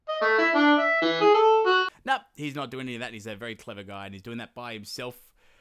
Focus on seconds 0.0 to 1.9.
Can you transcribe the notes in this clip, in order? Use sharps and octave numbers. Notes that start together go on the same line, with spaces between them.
D#5
A3
E4
D4
E5
E3
G#4
A4
F#4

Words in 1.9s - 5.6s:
Nope, he's not doing any of that. He's a very clever guy, and he's doing that by himself.